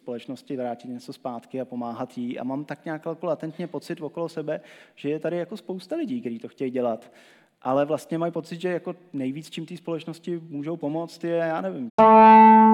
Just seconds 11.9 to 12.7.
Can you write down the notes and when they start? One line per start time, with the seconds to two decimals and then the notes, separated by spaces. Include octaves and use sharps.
11.98 A3